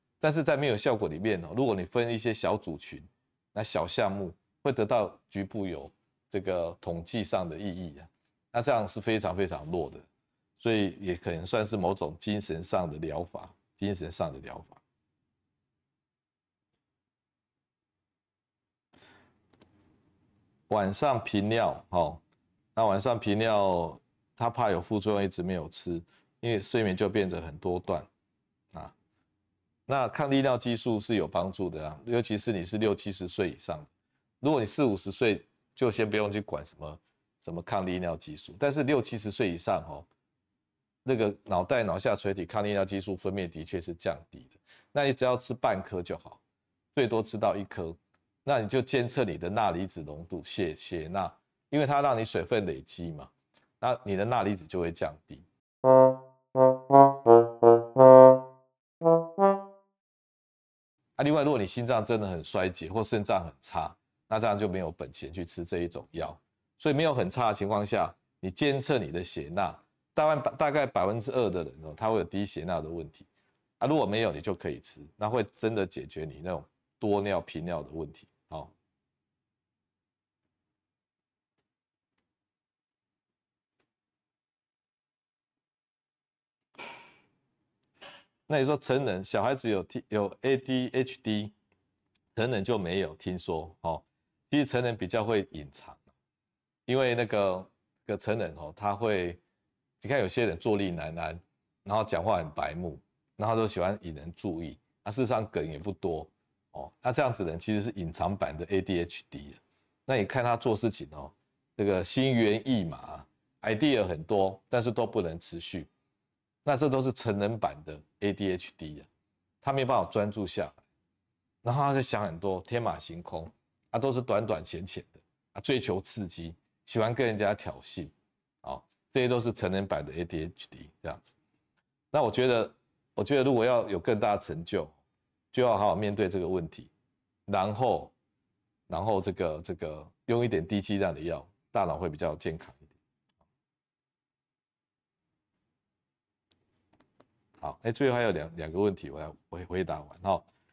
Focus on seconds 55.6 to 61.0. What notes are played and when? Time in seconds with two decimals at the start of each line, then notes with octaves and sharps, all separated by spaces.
55.84 C3
56.56 C3
56.92 C#3
57.27 A#2
57.62 A#2
57.98 C3
59.03 E3
59.39 G3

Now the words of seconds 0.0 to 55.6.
但是在没有效果里面哦，如果你分一些小组群，那小项目会得到局部有这个统计上的意义啊，那这样是非常非常弱的，所以也可能算是某种精神上的疗法，精神上的疗法。晚上频尿，哦，那晚上频尿，他怕有副作用，一直没有吃，因为睡眠就变得很多段，啊，那抗利尿激素是有帮助的啊，尤其是你是六七十岁以上，如果你四五十岁，就先不用去管什么什么抗利尿激素，但是六七十岁以上，哦，那个脑袋脑下垂体抗利尿激素分泌的确是降低的，那你只要吃半颗就好，最多吃到一颗，那你就监测你的钠离子浓度，血血钠，因为它让你水分累积嘛，那你的钠离子就会降低。